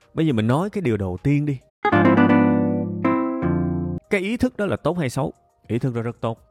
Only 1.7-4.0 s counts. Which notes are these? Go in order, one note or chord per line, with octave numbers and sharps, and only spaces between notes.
G#4
G#2 F3 D4 F4
C4 E4
B3 D4
B3 D4
C4 E4
F2 D3 F3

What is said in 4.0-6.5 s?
Cái ý thức đó là tốt hay xấu? Ý thức đó rất tốt.